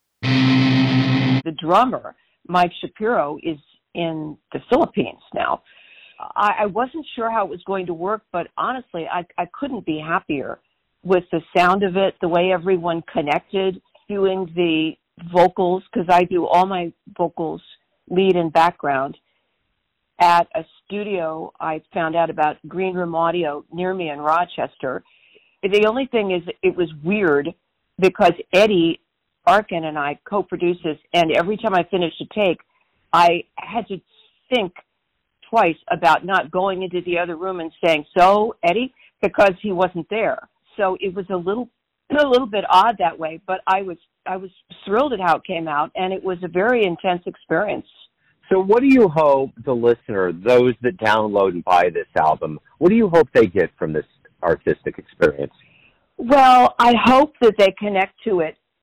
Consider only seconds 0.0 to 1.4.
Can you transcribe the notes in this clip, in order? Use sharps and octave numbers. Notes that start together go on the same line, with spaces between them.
B1 C3